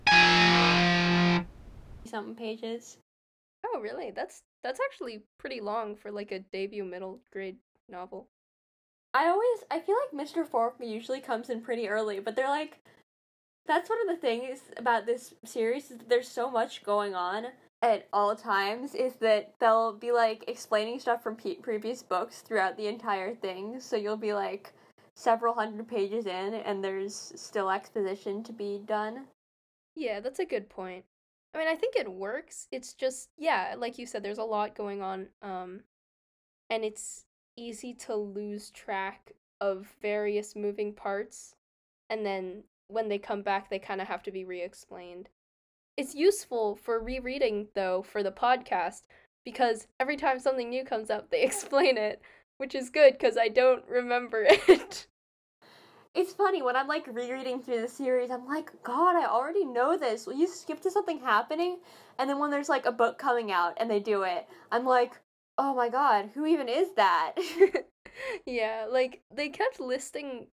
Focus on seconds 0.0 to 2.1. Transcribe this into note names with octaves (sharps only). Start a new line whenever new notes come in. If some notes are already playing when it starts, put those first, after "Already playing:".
F3 G#5